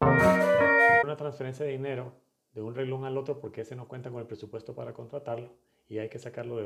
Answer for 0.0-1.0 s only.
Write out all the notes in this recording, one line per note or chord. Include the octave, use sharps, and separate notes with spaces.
D#2 C3 A4 A#4
F#3 C4 F#4 D#5
B4 D5
C#4 A#4 D#5
F5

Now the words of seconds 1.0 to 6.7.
una transferencia de dinero de un reglón al otro porque ese no cuenta con el presupuesto para contratarlo y hay que sacarlo de